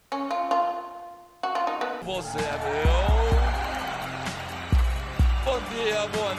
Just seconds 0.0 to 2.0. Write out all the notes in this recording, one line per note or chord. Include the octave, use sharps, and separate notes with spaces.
C#4
F4
F4
F#4
F4
D#4
B3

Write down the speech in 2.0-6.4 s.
você é meu! Bom dia, bom